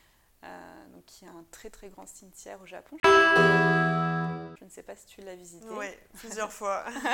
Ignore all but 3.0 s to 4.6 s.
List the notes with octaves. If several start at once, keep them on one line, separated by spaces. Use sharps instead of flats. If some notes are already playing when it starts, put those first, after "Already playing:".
E4 G4
E2 B3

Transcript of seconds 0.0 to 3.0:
euh, donc qui est un très très grand cimetière au Japon.